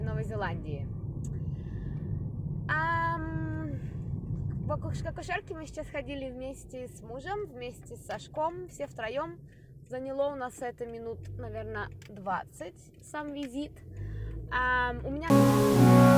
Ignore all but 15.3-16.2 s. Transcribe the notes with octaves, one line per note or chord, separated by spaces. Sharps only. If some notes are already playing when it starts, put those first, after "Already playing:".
Already playing: B2 G#3 C#4
B2 F#3 C#4